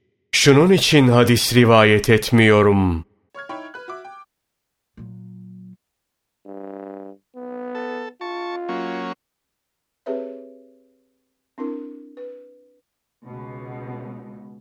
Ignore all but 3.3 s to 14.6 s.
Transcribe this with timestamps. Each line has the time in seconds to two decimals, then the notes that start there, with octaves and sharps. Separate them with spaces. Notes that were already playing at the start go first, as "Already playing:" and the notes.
3.35 C#5 C#6 F6 G#6
3.49 D#4 E4 C#5 G5 B5 C#6
3.74 B4 F#6
3.88 F#4 E5 D6
4.05 G5
4.97 A#2 F#3
6.46 G2
7.36 B3
7.75 A4
8.21 F4 A5 C#6
8.69 F#3 A#3 C#4
10.06 C4 G4 G#4 B4 C#5 E5
11.58 C4 D4 E4 A#4
12.17 B4
13.25 C#2 B2